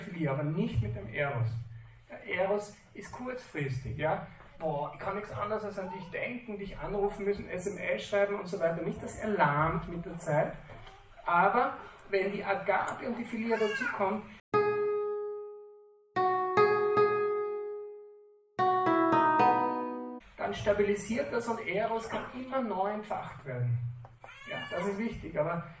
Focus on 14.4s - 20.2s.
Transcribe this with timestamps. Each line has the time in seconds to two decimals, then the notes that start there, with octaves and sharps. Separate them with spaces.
14.54 G#4
16.16 F#4
16.57 G#4
16.97 G#4
18.59 F#4
18.86 E4
19.12 D#4
19.39 B3